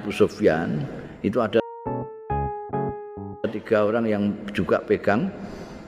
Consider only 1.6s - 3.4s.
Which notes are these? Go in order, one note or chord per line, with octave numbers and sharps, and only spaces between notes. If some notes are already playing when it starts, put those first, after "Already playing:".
Already playing: A#4 A#5
B2 G#3 C#4 A4 A5
C#2 G#4 G#5
C#3 F#3 A3 G#4 G#5
G2